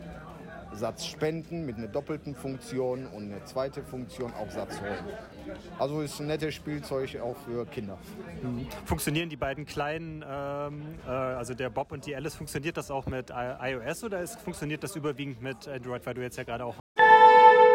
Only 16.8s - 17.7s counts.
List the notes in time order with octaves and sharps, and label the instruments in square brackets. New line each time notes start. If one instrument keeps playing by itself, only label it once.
[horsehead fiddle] A4 [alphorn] B4 [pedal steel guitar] A5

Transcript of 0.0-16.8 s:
Satz spenden mit einer doppelten Funktion und eine zweite Funktion auch Satz holen. Also ist ein nettes Spielzeug auch für Kinder. Funktionieren die beiden kleinen, ähm, äh, also der Bob und die Alice, funktioniert das auch mit iOS oder ist, funktioniert das überwiegend mit Android, weil du jetzt ja gerade auch